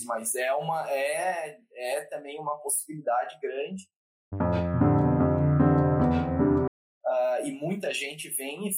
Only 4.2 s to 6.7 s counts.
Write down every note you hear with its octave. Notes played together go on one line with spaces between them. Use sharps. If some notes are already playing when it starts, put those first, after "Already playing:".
G2
F2 A2
B2
A2 D3 G3 C4
B2
F2 C3
D3
D3 E3 G3 C4
C3
E2 B3
C4
C3 G3 D4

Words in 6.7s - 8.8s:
Uh, e muita gente vem e